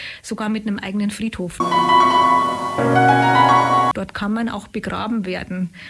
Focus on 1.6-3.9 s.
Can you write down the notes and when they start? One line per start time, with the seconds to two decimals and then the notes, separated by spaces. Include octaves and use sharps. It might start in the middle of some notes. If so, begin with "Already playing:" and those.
Already playing: F3 B3 C#6
1.71 B5
1.89 B5
2.00 C#6
2.10 B5
2.78 B2 A#3 C#4
2.95 F#5
3.08 G#5
3.22 A#5
3.35 B5
3.49 C#6